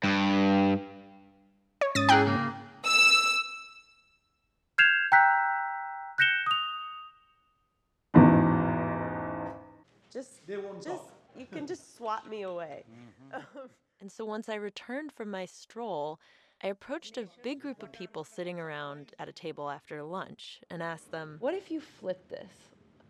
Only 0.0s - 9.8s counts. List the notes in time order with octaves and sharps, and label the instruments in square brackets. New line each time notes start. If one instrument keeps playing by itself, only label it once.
[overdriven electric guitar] G2
[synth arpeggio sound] C#5
[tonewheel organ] G#2 C#4 [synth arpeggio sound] D#6 A6
[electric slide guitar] E4 G#4 [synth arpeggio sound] G5 A#5 F#6
[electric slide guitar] C#3 A#3
[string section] E6
[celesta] F6 G6 G#6 C7 E7 F7
G5 A#5 E6 F#6 G6 B6
F#6 G6 A#6 C#7 E7 G7
D#6 F7
[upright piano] A1 E2 G#2 B2